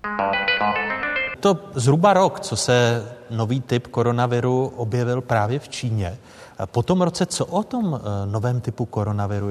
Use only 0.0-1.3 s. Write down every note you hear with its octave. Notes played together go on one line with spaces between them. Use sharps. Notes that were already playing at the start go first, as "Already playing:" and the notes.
G#3
G2
B4
B4
G#2
A4
C4
D4
C5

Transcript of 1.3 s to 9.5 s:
to zhruba rok, co se nový typ koronaviru objevil právě v Číně. Eh, po tom roce, co o tom eh, novém typu koronaviru